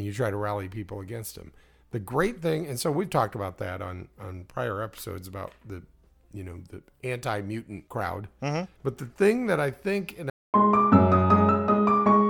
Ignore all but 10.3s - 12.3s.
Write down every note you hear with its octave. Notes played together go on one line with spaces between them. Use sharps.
G#3 C6
D6
F#2 E6
D#6
G#3 D#6
E6
G#3 D#6
D6
G#3 C#6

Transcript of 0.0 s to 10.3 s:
you try to rally people against them. The great thing, and so we've talked about that on, on prior episodes about the you know the anti-mutant crowd but the thing that i think and